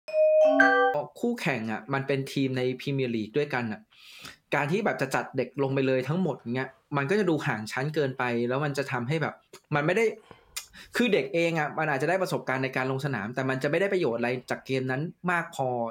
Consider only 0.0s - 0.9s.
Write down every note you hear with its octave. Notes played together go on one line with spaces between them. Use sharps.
D#5
C#4 E5 G5
B4 G5 D6 G6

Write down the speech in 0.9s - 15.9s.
คู่แข่งอะ มันเป็นทีมในพรีเมียร์ลีกด้วยกันอะการที่แบบจะจัดเด็กลงไปเลยทั้งหมดเงี้ยมันก็จะดูห่างชั้นเกินไป แล้วมันจะทำให้แบบมันไม่ได้คือเด็กเองอะมันอาจจะได้ประสบการณ์ในการลงสนาม แต่มันจะไม่ได้ประโยชน์อะไรจากเกมนั้นมากพอ